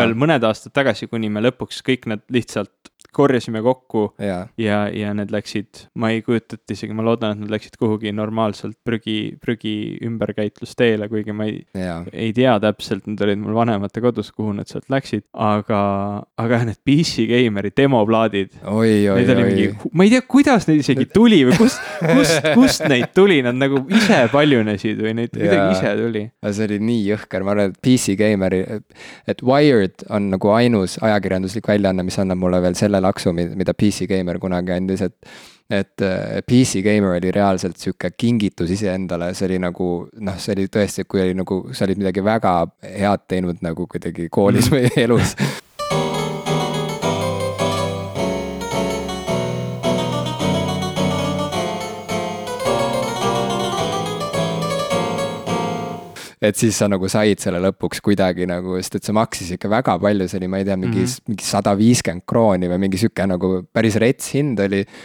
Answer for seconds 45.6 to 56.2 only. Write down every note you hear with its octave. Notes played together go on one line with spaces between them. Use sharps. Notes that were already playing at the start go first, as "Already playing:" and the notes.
D5
D#2 D#3 G3 B3 C#5
G#4
A4
D#2 D#3 G3 B3 G#4
F#4
G#4
A4
G2 E3 G3 B3 A#4
C5
C5
G2 E3 G3 B3 C#5
D5
C#5
C#2 C#3 F#3 A3
A#4
C#2 C#3 F#3 A3 A4
A4
F#4
E2 B2 F#3 A3
E2 B2 F#3 A3 E4
D#4
D4
D#4
F#2 D3 F#3 B3 D#4
E4
F#4
F#4
F#2 D3 F#3 B3 C#4
D4
C#4
D4
D4
G#2 F3 A3 F#4
A4
G#2 F3 A3 A4
B4
C5
C2 A#2 G3 A#3 C#5
C#5
C5
A4
A#4
F#4
C2 A#2 G3 A#3 G4
F#4
F4
F#4
F4
G4
A1 G#2 E3 F#4
G4
G#4
D5
A1 G#2 E3 C#5
D5
C#5
D5
A1 G#2 F3 A#3 C#5
C#5
A1 G#2 F3 A#3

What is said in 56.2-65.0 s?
et siis sa nagu said selle lõpuks kuidagi nagu, sest et see maksis ikka väga palju, see oli, ma ei tea, mingi mm, -hmm. mingi sada viiskümmend krooni või mingi sihuke nagu päris rets hind oli.